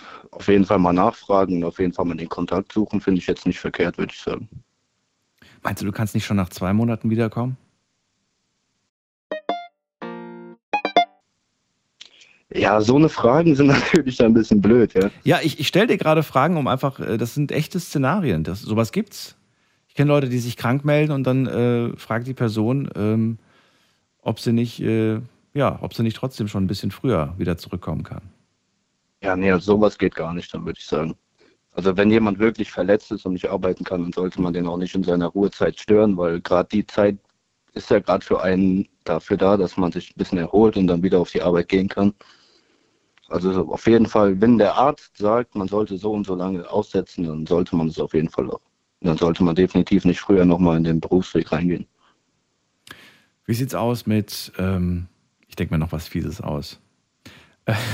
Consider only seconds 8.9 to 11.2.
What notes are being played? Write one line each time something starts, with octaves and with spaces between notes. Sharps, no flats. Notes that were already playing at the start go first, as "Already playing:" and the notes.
D#5
F5
F3 A#3
G#5
G5
F5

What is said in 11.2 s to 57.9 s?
Ja, so eine Fragen sind natürlich ein bisschen blöd, ja. Ja, ich, ich stelle dir gerade Fragen, um einfach, äh, das sind echte Szenarien. Das, sowas gibt's. Ich kenne Leute, die sich krank melden und dann äh, fragt die Person, ähm, ob sie nicht, äh, ja, ob sie nicht trotzdem schon ein bisschen früher wieder zurückkommen kann. Ja, nee, also sowas geht gar nicht, dann würde ich sagen. Also wenn jemand wirklich verletzt ist und nicht arbeiten kann, dann sollte man den auch nicht in seiner Ruhezeit stören, weil gerade die Zeit ist ja gerade für einen dafür da, dass man sich ein bisschen erholt und dann wieder auf die Arbeit gehen kann. Also auf jeden Fall, wenn der Arzt sagt, man sollte so und so lange aussetzen, dann sollte man es auf jeden Fall auch. Dann sollte man definitiv nicht früher nochmal in den Berufsweg reingehen. Wie sieht's aus mit, ähm, ich denke mir noch was Fieses aus.